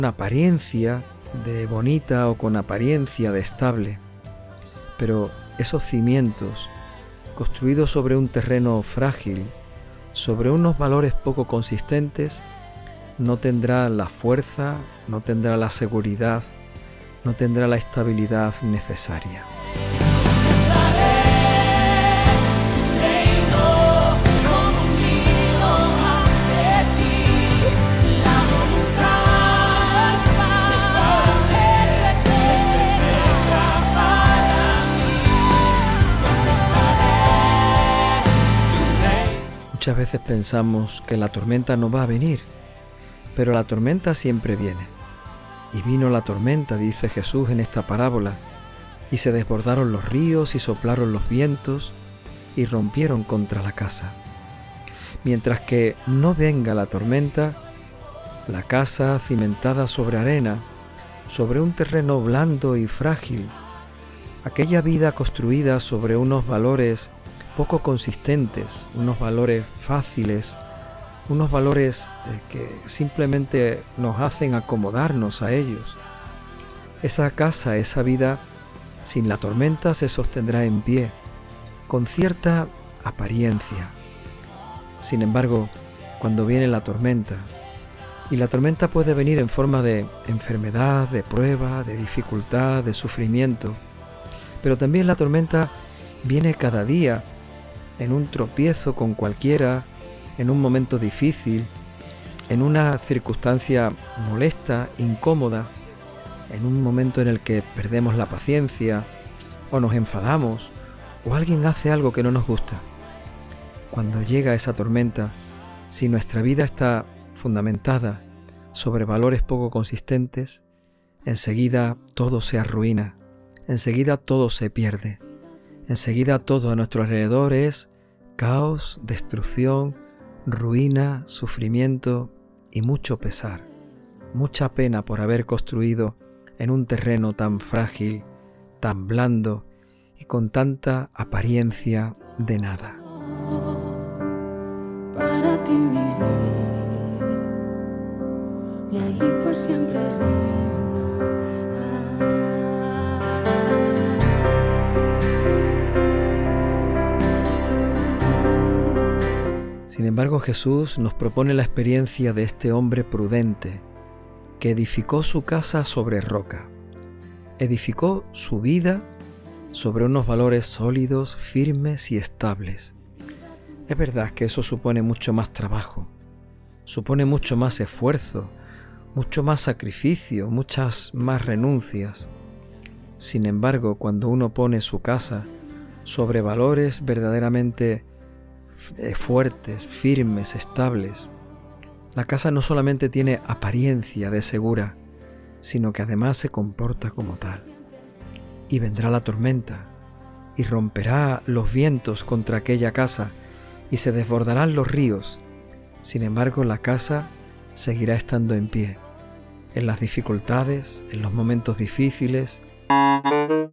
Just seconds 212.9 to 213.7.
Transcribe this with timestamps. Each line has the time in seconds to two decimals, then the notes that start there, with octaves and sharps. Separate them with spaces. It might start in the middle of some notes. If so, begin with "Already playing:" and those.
Already playing: C#3
213.25 C#3
213.31 D3
213.49 D#3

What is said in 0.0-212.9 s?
apariencia de bonita o con apariencia de estable, pero esos cimientos construido sobre un terreno frágil, sobre unos valores poco consistentes, no tendrá la fuerza, no tendrá la seguridad, no tendrá la estabilidad necesaria. Muchas veces pensamos que la tormenta no va a venir, pero la tormenta siempre viene. Y vino la tormenta, dice Jesús en esta parábola, y se desbordaron los ríos y soplaron los vientos y rompieron contra la casa. Mientras que no venga la tormenta, la casa cimentada sobre arena, sobre un terreno blando y frágil, aquella vida construida sobre unos valores poco consistentes, unos valores fáciles, unos valores eh, que simplemente nos hacen acomodarnos a ellos. Esa casa, esa vida, sin la tormenta se sostendrá en pie, con cierta apariencia. Sin embargo, cuando viene la tormenta, y la tormenta puede venir en forma de enfermedad, de prueba, de dificultad, de sufrimiento, pero también la tormenta viene cada día en un tropiezo con cualquiera, en un momento difícil, en una circunstancia molesta, incómoda, en un momento en el que perdemos la paciencia o nos enfadamos o alguien hace algo que no nos gusta. Cuando llega esa tormenta, si nuestra vida está fundamentada sobre valores poco consistentes, enseguida todo se arruina, enseguida todo se pierde. Enseguida todo a nuestro alrededor es caos, destrucción, ruina, sufrimiento y mucho pesar, mucha pena por haber construido en un terreno tan frágil, tan blando y con tanta apariencia de nada. Para ti y allí por siempre Sin embargo, Jesús nos propone la experiencia de este hombre prudente que edificó su casa sobre roca, edificó su vida sobre unos valores sólidos, firmes y estables. Es verdad que eso supone mucho más trabajo, supone mucho más esfuerzo, mucho más sacrificio, muchas más renuncias. Sin embargo, cuando uno pone su casa sobre valores verdaderamente fuertes, firmes, estables. La casa no solamente tiene apariencia de segura, sino que además se comporta como tal. Y vendrá la tormenta, y romperá los vientos contra aquella casa, y se desbordarán los ríos. Sin embargo, la casa seguirá estando en pie. En las dificultades, en los momentos difíciles,